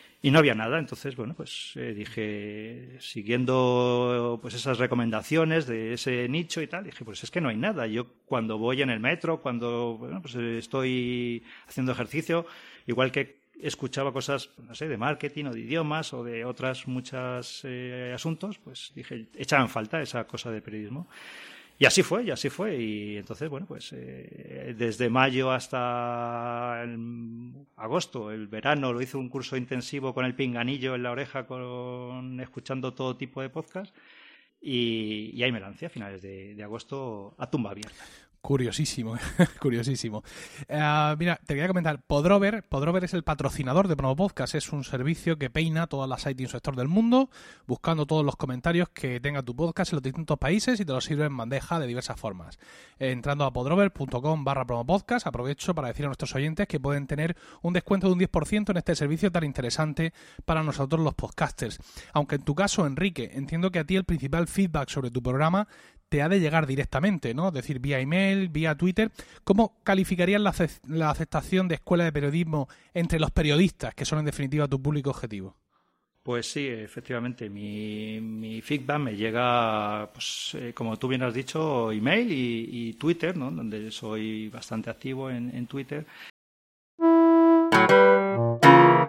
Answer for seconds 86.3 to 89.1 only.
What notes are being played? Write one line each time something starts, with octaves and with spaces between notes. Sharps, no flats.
E4
A2 F#3
G3 B4
A#2
C#3 E3 A#3 F4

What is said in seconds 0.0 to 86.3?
y no había nada, entonces bueno pues eh, dije siguiendo pues esas recomendaciones de ese nicho y tal, dije pues es que no hay nada. Yo cuando voy en el metro, cuando bueno, pues estoy haciendo ejercicio Igual que escuchaba cosas, no sé, de marketing o de idiomas o de otras muchos eh, asuntos, pues dije, echaban falta esa cosa de periodismo. Y así fue, y así fue. Y entonces, bueno, pues eh, desde mayo hasta agosto, el verano, lo hice un curso intensivo con el pinganillo en la oreja, con escuchando todo tipo de podcast. Y, ahí me lancé a finales de, de agosto a tumba abierta. Curiosísimo, curiosísimo. Eh, mira, te quería comentar, Podrover, Podrover es el patrocinador de Promo Podcast, es un servicio que peina todas las sites y un sector del mundo, buscando todos los comentarios que tenga tu podcast en los distintos países y te los sirve en bandeja de diversas formas. Eh, entrando a podrover.com barra promopodcast, aprovecho para decir a nuestros oyentes que pueden tener un descuento de un 10% en este servicio tan interesante para nosotros los podcasters. Aunque en tu caso, Enrique, entiendo que a ti el principal feedback sobre tu programa te ha de llegar directamente, ¿no? Es decir, vía email, vía Twitter. ¿Cómo calificarías la, aceptación de escuela de periodismo entre los periodistas, que son en definitiva tu público objetivo? Pues sí, efectivamente, mi, feedback me llega, pues, eh, como tú bien has dicho, email y, Twitter, ¿no? donde soy bastante activo en, Twitter.